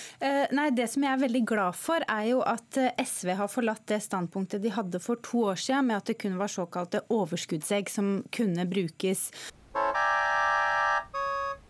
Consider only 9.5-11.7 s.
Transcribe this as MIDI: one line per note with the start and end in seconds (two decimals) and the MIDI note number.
9.75 9.90 61
9.75 9.90 64
9.75 9.90 69
9.75 9.90 72
9.75 9.90 73
9.94 10.98 74
9.94 10.98 76
9.94 10.98 79
9.94 10.98 80
9.94 10.98 82
9.94 10.98 86
11.14 11.52 73
11.14 11.52 87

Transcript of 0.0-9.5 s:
Eh, nei, Det som jeg er veldig glad for, er jo at eh, SV har forlatt det standpunktet de hadde for to år siden, med at det kun var såkalte overskuddsegg som kunne brukes.